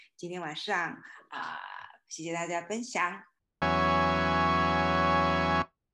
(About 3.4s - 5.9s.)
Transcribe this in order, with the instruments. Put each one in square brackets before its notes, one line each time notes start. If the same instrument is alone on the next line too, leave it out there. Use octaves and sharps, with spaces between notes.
[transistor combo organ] E2 F#3 C#4 E5 G#5 C#6